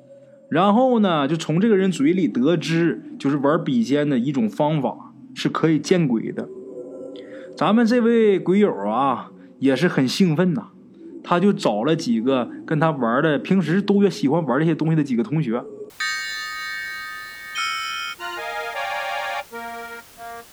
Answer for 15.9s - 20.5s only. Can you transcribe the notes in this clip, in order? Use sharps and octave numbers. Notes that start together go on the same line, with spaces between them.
D#6 G6 A6 A#6 C#7
E6 F6 C#7 D#7 G7
F4 A#5 F6 F#6
A#4 D#5 F5 G#5
C#5 D5 F5 G5 G#5 A#5
A#3 A#4
A#3